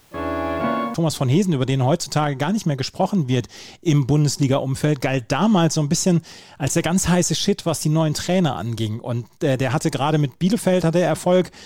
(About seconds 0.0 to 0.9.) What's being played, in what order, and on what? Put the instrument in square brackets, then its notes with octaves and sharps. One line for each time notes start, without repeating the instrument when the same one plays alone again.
[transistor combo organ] E2 C#4 G#4 [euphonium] E3 [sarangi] D4
[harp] A#3 B3 [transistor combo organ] C#4 F4 C#5